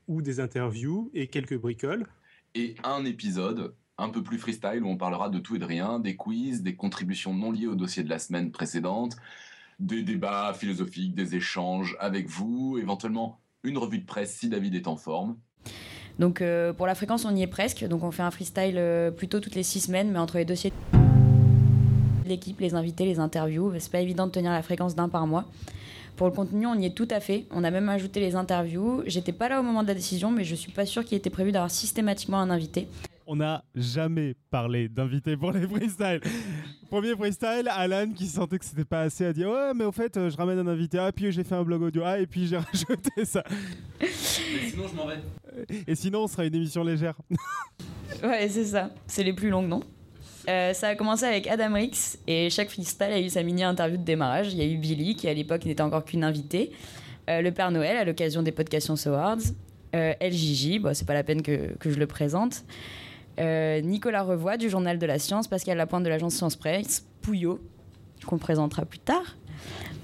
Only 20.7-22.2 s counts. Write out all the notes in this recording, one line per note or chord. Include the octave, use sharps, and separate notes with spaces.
G#2 C3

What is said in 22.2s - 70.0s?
de l'équipe, les invités, les interviews, c'est pas évident de tenir la fréquence d'un par mois. Pour le contenu, on y est tout à fait. On a même ajouté les interviews. J'étais pas là au moment de la décision, mais je suis pas sûre qu'il était prévu d'avoir systématiquement un invité. On n'a jamais parlé d'invité pour les freestyles. Premier freestyle, Alan qui sentait que c'était pas assez a dit ouais mais au fait euh, je ramène un invité ah puis j'ai fait un blog audio ah et puis j'ai rajouté ça sinon je m'en vais. et sinon on sera une émission légère. Ouais, c'est ça. C'est les plus longues, non? Euh, ça a commencé avec Adam Rix et chaque freestyle a eu sa mini interview de démarrage. Il y a eu Billy qui à l'époque n'était encore qu'une invitée, Euh, le Père Noël à l'occasion des Podcast Science Awards, euh, LJJ, bon, c'est pas la peine que, que je le présente, Euh, Nicolas Revoy du Journal de la Science, Pascal Lapointe de l'agence Science Presse, Pouillot qu'on présentera plus tard.